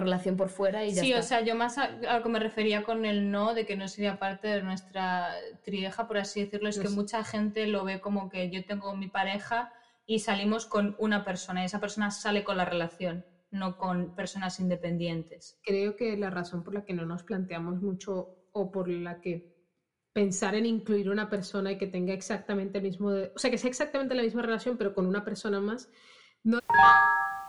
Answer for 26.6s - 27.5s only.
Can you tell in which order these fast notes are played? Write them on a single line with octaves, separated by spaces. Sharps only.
A#5 G#6 G5 D6 E6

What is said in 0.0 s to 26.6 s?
relación por fuera y ya Sí, está. o sea, yo más a, a lo que me refería con el no, de que no sería parte de nuestra trieja, por así decirlo, es que sé. mucha gente lo ve como que yo tengo mi pareja y salimos con una persona y esa persona sale con la relación, no con personas independientes. Creo que la razón por la que no nos planteamos mucho o por la que pensar en incluir una persona y que tenga exactamente el mismo, de- o sea, que sea exactamente la misma relación, pero con una persona más, no